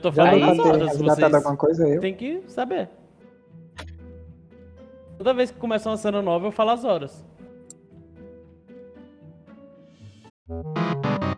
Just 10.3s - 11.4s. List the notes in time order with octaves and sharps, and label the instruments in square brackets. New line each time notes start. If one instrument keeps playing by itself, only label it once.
[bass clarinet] E2
D#3
[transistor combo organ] E3 F3 G#3
[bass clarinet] C#3
[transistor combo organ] B2 D3 G#3 [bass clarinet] G3
[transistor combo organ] F#2 C3 D#4